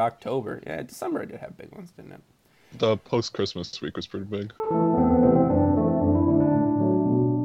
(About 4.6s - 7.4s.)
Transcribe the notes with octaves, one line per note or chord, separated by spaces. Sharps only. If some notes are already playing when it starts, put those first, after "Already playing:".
Already playing: A4
E3 A3
B3
E2 C4
B3
C3 E3 A3 C4
C4
F#2 D4
E3 A3 C4
F#2 D4
E4
D3 A3 D4
D4
A2
F#3 A3
B2